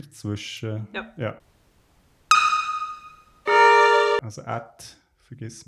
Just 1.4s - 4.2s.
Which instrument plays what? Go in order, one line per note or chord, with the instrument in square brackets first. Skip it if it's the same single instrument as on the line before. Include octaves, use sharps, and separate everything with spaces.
[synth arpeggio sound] D#6
[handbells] G#4 A#5 F6 [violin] A#4 D5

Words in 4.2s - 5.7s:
also «At vergiss